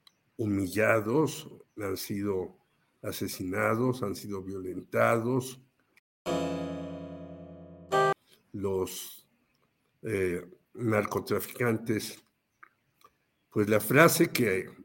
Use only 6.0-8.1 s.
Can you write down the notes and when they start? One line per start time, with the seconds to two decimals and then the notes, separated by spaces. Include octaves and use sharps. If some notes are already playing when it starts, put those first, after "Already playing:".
6.26 F2 C#3 E3 G#3
7.92 C3 D#3 G#3 G4